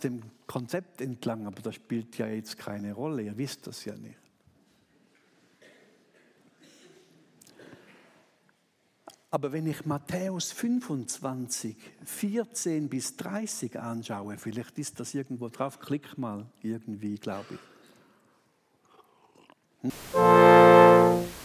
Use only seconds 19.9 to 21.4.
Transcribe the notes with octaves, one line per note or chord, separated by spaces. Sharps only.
A#2 F3 A4 C5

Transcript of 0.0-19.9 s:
dem Konzept entlang, aber das spielt ja jetzt keine Rolle. Ihr wisst das ja nicht. Aber wenn ich Matthäus 25, 14 bis 30 anschaue, vielleicht ist das irgendwo drauf, klick mal irgendwie, glaube ich.